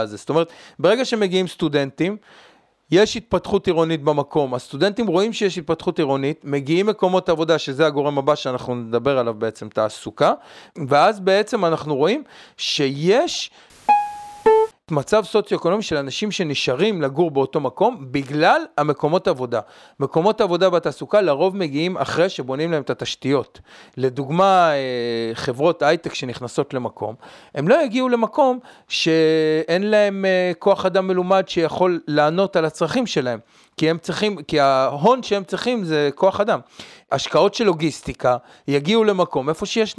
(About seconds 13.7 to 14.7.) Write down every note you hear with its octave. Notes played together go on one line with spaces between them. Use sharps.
G#5
A4